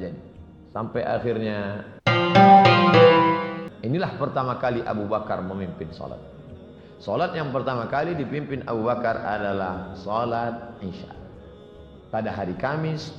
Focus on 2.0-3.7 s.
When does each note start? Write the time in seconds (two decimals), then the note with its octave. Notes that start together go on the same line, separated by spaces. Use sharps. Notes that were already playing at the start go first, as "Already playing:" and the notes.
2.07 F3
2.35 G3
2.65 F3
2.94 E3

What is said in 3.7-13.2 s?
inilah pertama kali Abu Bakar memimpin sholat Salat yang pertama kali dipimpin Abu Bakar adalah salat Isya. Pada hari Kamis